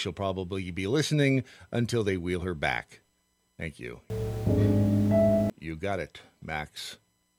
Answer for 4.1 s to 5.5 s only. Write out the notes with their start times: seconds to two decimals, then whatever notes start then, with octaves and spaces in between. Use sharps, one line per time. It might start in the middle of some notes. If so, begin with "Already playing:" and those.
Already playing: B1 A2
4.46 G#1 G#2 G#3 D4
5.11 E5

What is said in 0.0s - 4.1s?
She'll probably be listening until they wheel her back. Thank you.